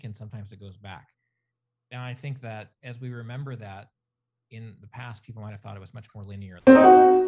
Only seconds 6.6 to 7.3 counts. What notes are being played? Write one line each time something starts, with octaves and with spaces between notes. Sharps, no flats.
C4
D#4
F#4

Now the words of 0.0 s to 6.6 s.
and sometimes it goes back and i think that as we remember that in the past people might have thought it was much more linear